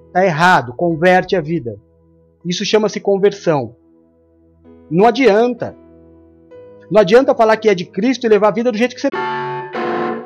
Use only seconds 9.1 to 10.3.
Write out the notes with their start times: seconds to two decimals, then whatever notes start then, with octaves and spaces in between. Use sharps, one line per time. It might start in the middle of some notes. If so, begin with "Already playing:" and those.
9.13 F#4 A5
9.75 A#3 F4 F#4 A4 B4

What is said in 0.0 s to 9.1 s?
Tá errado, converte a vida. Isso chama-se conversão. Não adianta. Não adianta falar que é de Cristo e levar a vida do jeito que você